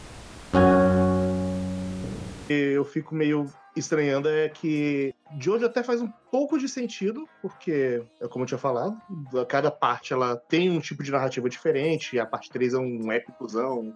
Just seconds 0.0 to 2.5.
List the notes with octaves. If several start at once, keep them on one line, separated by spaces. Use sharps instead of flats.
F#2 C#4 F#4 G#5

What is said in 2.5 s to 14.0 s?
eu fico meio estranhando é que Jojo até faz um pouco de sentido, porque, é como eu tinha falado, cada parte ela tem um tipo de narrativa diferente, a parte 3 é um épicozão,